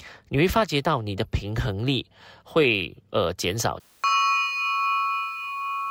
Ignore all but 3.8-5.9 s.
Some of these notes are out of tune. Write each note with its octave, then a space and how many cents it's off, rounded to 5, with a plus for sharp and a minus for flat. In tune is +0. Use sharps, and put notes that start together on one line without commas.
C#6 +0 E6 +0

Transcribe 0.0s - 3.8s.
你会发觉到你的平衡力会呃减少。